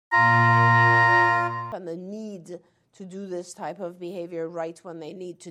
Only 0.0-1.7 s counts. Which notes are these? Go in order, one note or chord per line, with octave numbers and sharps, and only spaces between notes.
A#2 F4 A#5